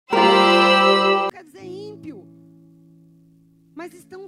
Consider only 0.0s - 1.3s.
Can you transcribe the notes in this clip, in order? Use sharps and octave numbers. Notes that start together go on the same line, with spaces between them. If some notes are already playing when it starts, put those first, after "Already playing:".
G3 F4 G4 A#4 C5 B5 E6